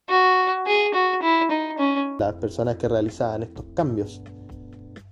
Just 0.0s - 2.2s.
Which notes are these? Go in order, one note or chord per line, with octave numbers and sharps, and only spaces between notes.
F#4
G#4
F#4
E4
D#4
C#4